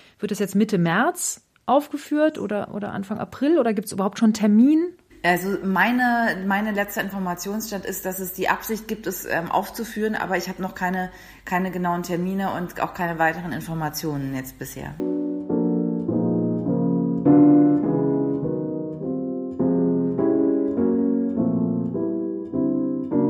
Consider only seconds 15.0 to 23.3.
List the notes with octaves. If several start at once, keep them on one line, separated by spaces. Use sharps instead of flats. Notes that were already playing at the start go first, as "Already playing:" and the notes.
Already playing: F#3 B3 D4
F3 A#3 D4 F#4 A4
A#2 F3 G#3 B3 D#4
C#3 F3 A#3
D3 F#3 B3 D4 F4
C#3 E3 G#3
D#3 F#3 B3
G3 C4 F4
C3 F3 G#3
G#3 C#4 E4 G4
F#3 A#3 C#4
A#2 F3 A3 C4
G3 B3 E4
D3 G3 C4 E4
C#3 F#3 A#3 D4